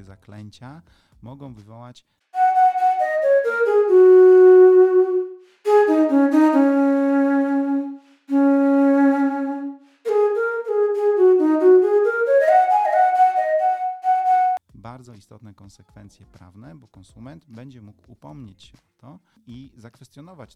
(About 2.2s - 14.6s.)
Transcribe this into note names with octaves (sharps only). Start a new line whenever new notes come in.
F#5
F#5
F#5
D#5
C#5
A#4
G#4
F#4
G#4
D#4
C#4
D#4
C#4
C#4
A#4
G#4
A#4
A#4
G#4
G#4
F#4
D#4
F#4
G#4
A#4
C#5
D#5
F#5
G#5
D#5
F#5
F#5
D#5
F#5
F#5
F#5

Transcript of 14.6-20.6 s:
bardzo istotne konsekwencje prawne, bo konsument będzie mógł upomnieć się o to i zakwestionować